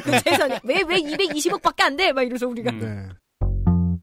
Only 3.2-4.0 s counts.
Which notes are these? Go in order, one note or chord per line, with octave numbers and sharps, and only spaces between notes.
F#1
F2 F3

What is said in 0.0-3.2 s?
그 재산이 왜 왜 220억밖에 안 돼? 막 이래서 우리가 네.